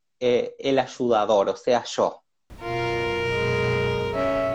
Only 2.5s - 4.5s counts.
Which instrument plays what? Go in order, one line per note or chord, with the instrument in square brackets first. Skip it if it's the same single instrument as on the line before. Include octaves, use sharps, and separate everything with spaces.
[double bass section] F#2 B2 [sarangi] F4 [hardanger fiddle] A#4
[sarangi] G#3
[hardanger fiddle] C#4 [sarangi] E5